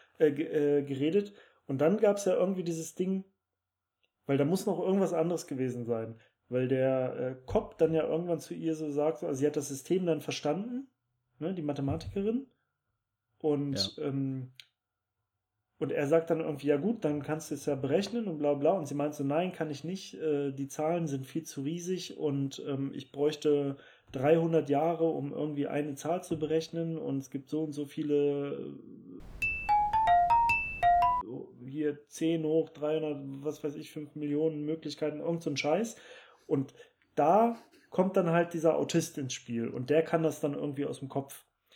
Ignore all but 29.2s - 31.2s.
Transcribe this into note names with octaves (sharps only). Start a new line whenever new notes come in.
E7
G#5
A5
F5
A#5
E7
F5
B5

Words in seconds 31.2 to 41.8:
äh, hier 10 hoch 300, was weiß ich, 5 Millionen Möglichkeiten, irgend so ein Scheiß. Und da kommt dann halt dieser Autist ins Spiel und der kann das dann irgendwie aus dem Kopf.